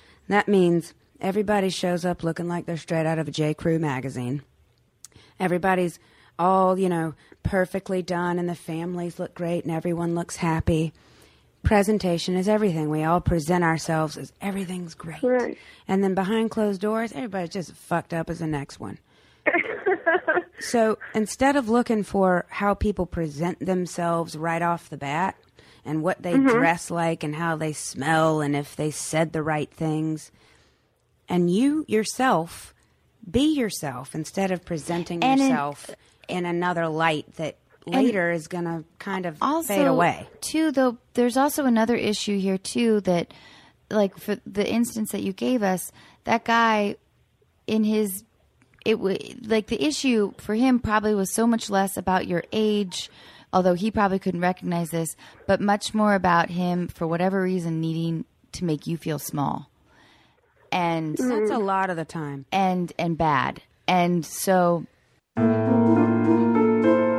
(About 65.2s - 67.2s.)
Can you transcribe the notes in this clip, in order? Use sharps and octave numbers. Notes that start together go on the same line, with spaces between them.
A2 A#3
A#3 C4
E4
D4 F4
A#3 E4
D4 A4
E4 C5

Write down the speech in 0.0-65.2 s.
That means everybody shows up looking like they're straight out of a J. Crew magazine. Everybody's all, you know, perfectly done, and the families look great, and everyone looks happy. Presentation is everything. We all present ourselves as everything's great. Right. And then behind closed doors, everybody's just fucked up as the next one. So instead of looking for how people present themselves right off the bat and what they mm-hmm. dress like and how they smell and if they said the right things, and you yourself be yourself instead of presenting And in- yourself in, another light that later is going to kind of also fade away. too though there's also another issue here too that like for the instance that you gave us that guy in his it was like the issue for him probably was so much less about your age although he probably couldn't recognize this but much more about him for whatever reason needing to make you feel small and That's a lot of the time. and and bad. And so